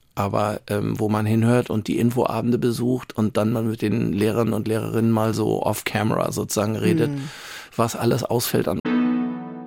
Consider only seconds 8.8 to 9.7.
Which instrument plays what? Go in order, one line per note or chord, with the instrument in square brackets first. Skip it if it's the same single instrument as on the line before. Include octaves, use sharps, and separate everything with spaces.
[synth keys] E3 F#3 B3 D#4 A4